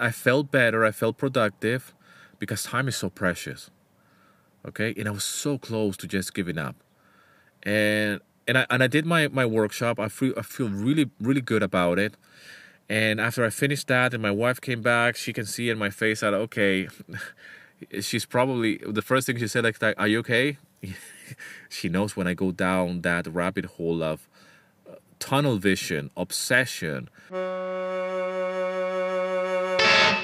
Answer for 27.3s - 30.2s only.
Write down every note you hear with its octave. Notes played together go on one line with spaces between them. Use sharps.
F#3
G#3 A4